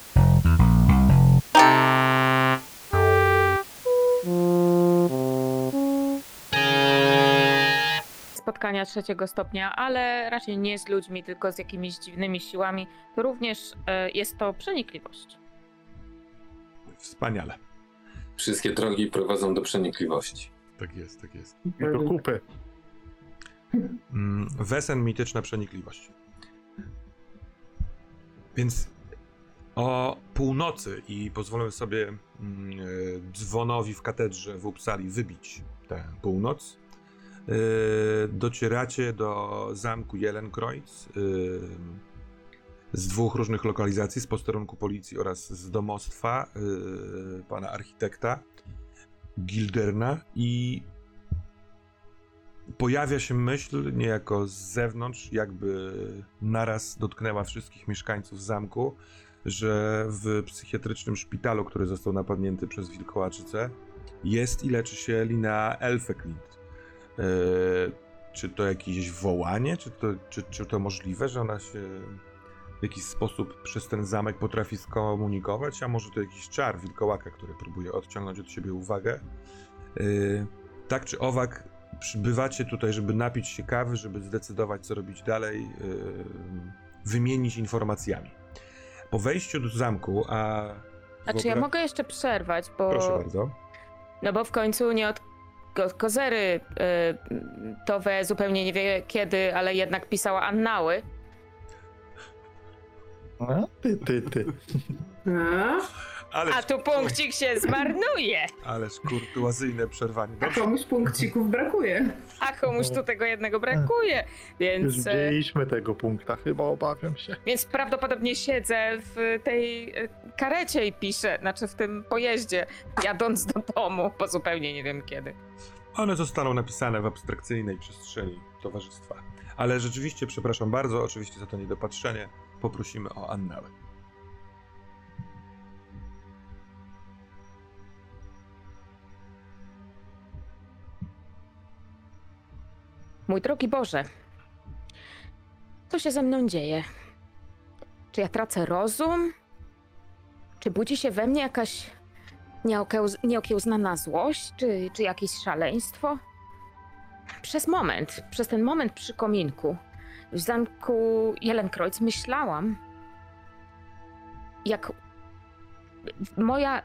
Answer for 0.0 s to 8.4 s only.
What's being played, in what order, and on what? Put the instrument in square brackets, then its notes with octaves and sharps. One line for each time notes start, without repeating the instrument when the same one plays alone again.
[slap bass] F1
E2
A#1
C2
F1
[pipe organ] C3 [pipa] D#4 G4 A4
[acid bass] F#2 [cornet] G4 [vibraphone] A4
[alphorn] B4
F3
C3
C#4
[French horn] C#3 [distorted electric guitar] A#4 D#5 [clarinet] G#5